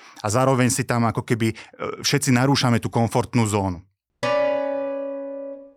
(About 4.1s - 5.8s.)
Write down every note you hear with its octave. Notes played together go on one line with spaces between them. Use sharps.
C#4 B4 D5